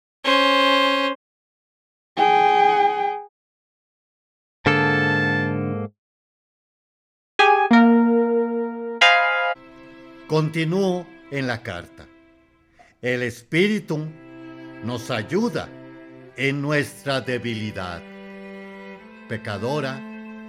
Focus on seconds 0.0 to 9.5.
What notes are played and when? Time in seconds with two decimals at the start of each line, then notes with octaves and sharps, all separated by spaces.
0.24 C#4 C5
2.18 G#4 G5
4.66 G#2 D3 A#3 A4 A5
7.39 G4 G#4 G#5
7.71 A#3 A#4
9.01 C5 D#5 F5 G#5 B5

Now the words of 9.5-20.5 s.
Continúo en la carta. El Espíritu nos ayuda en nuestra debilidad. Pecadora,